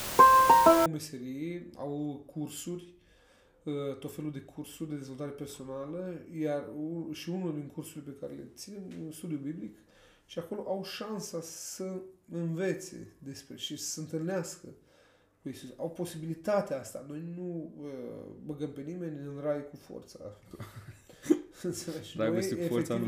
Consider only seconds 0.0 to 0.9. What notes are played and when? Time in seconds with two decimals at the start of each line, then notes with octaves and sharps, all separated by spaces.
0.19 C5
0.49 A#5
0.66 E4